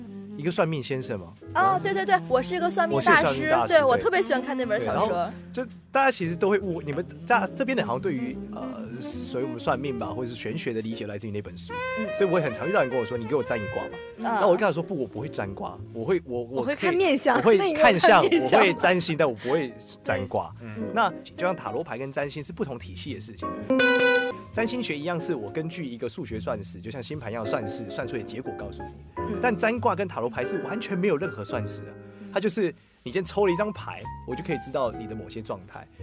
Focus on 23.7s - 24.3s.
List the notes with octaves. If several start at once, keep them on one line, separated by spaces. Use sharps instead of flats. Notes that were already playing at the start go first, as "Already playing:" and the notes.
Already playing: C4
B4
B4